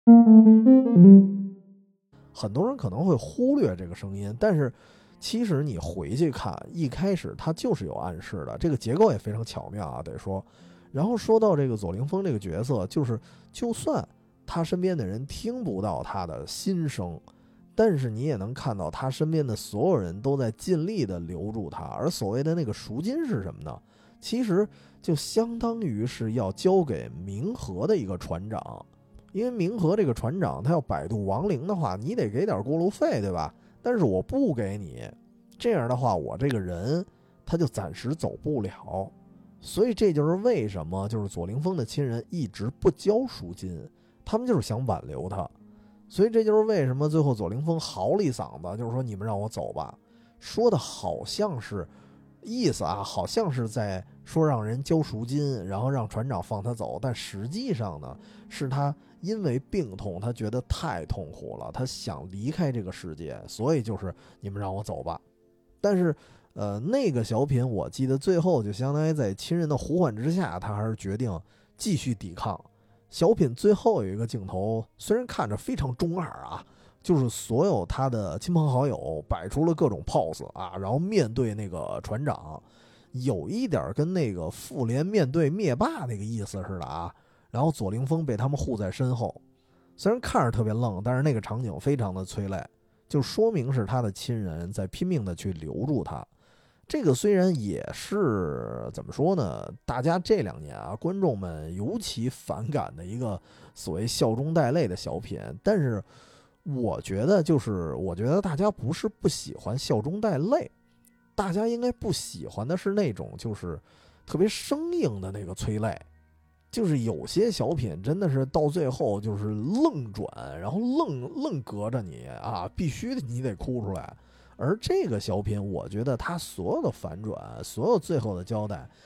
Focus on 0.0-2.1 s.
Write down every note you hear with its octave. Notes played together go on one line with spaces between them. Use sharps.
A#3
A3
A3
C4
A#3
F3
G3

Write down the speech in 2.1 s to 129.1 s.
很多人可能会忽略这个声音，但是其实你回去看，一开始它就是有暗示的。这个结构也非常巧妙啊，得说。然后说到这个左凌峰这个角色，就是就算。他身边的人听不到他的心声，但是你也能看到他身边的所有人都在尽力的留住他。而所谓的那个赎金是什么呢？其实就相当于是要交给冥河的一个船长，因为冥河这个船长他要摆渡亡灵的话，你得给点过路费，对吧？但是我不给你，这样的话我这个人他就暂时走不了。所以这就是为什么就是左凌峰的亲人一直不交赎金。他们就是想挽留他，所以这就是为什么最后左凌峰嚎了一嗓子，就是说你们让我走吧，说的好像是意思啊，好像是在说让人交赎金，然后让船长放他走，但实际上呢，是他因为病痛，他觉得太痛苦了，他想离开这个世界，所以就是你们让我走吧。但是，呃，那个小品我记得最后就相当于在亲人的呼唤之下，他还是决定继续抵抗。小品最后有一个镜头，虽然看着非常中二啊，就是所有他的亲朋好友摆出了各种 pose 啊，然后面对那个船长，有一点跟那个复联面对灭霸那个意思似的啊。然后左凌峰被他们护在身后，虽然看着特别愣，但是那个场景非常的催泪，就说明是他的亲人在拼命的去留住他。这个虽然也是怎么说呢？大家这两年啊，观众们尤其反感的一个所谓笑中带泪的小品，但是我觉得，就是我觉得大家不是不喜欢笑中带泪，大家应该不喜欢的是那种就是特别生硬的那个催泪，就是有些小品真的是到最后就是愣转，然后愣愣隔着你啊，必须你得哭出来。而这个小品，我觉得它所有的反转，所有最后的交代，